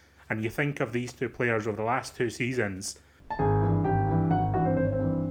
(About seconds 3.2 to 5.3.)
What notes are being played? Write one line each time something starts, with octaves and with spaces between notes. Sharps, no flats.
A5
G#1 G#4 G#5
G2 E3
G#1 G4 G5
G2 E3
G#1 F#4 F#5
G2 E3 F#4 F#5
C4 C5
G#1 C5
C#5
C4 C5
G2 E3